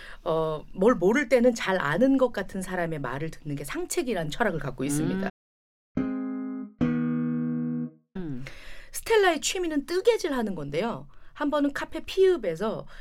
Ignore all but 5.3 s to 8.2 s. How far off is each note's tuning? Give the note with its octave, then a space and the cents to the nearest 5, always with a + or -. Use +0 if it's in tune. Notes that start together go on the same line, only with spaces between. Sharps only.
G#3 +0 C4 +0
D#3 +20 B3 -35